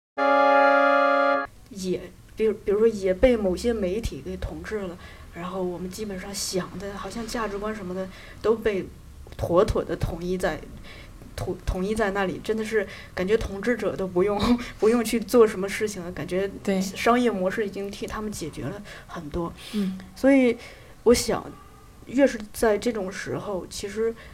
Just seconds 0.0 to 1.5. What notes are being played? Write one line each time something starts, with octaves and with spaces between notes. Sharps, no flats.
C#4 G#4 D5 F5 G#5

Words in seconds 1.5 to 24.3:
也，比如比如说也被某些媒体给统治了，然后我们基本上想的好像价值观什么的都被妥妥的统一在。统统一在那里，真的是感觉统治者都不用不用去做什么事情了，感觉对商业模式已经替他们解决了很多。嗯，所以我想，越是在这种时候，其实